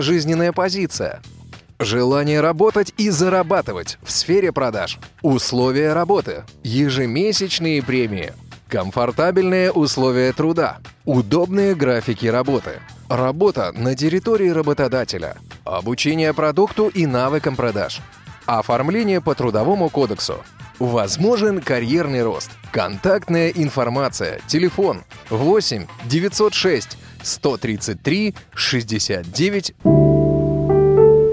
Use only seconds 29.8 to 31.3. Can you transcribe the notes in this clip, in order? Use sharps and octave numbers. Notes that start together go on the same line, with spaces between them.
D2 D3 G3 E4
G4
A4